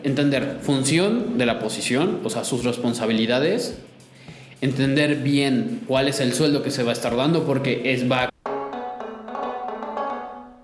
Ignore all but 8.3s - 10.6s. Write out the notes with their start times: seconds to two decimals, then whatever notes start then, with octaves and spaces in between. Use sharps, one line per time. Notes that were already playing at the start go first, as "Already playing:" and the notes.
8.46 C#3 C#4
8.73 B3
9.00 A3
9.28 B3
9.35 C#4
9.43 B3
9.68 A3
9.83 D4
9.97 C#4
10.10 B3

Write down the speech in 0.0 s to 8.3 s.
Entender función de la posición, o sea, sus responsabilidades, entender bien cuál es el sueldo que se va a estar dando porque es, va